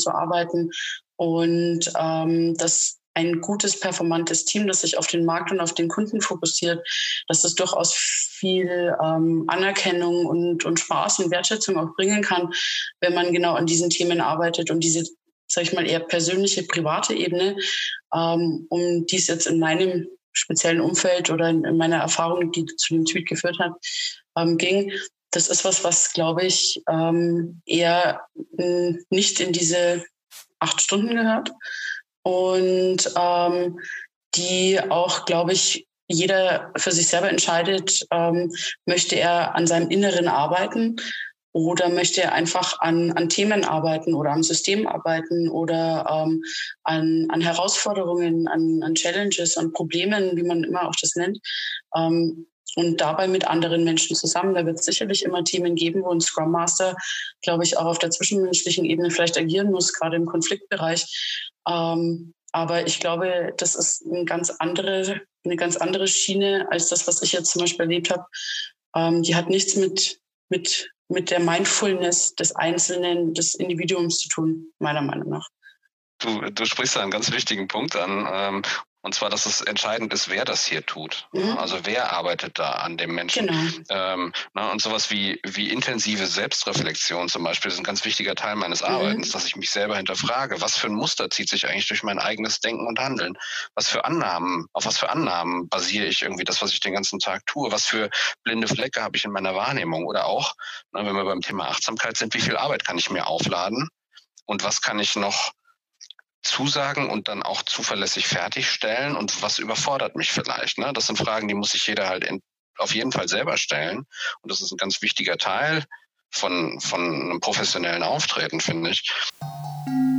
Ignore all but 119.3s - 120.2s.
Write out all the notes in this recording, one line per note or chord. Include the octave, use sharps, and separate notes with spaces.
D3 F5 G5
F#5 G#5
C4 F#5 G#5